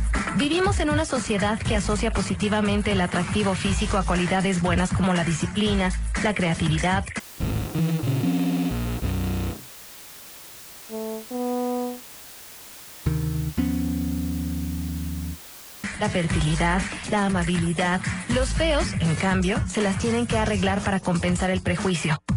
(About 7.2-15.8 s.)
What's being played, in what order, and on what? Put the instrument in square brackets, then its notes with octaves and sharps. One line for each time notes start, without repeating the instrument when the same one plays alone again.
[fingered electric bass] D1 G#1
D#3 E3
A#2 C#3
F3 C4 C#4
A#1
B1 F#2
[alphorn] A3
B3
[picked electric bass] D2 C3 D#3
D#2 F3 B3 C#4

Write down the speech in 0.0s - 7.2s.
Vivimos en una sociedad que asocia positivamente el atractivo físico a cualidades buenas como la disciplina, la creatividad,